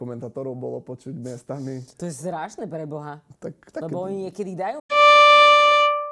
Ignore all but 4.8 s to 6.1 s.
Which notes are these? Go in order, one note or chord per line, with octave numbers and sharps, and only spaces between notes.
D5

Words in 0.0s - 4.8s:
komentátorov bolo počuť miestami. To je strašné pre Boha. Tak, také, Lebo oni niekedy dajú